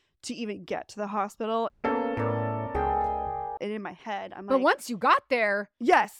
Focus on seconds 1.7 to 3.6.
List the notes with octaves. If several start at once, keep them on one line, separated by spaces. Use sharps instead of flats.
A#3 B3 C#4 A4
A2 A#4 D5
C#2 G#4 G5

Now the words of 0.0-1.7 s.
to even get to the hospital.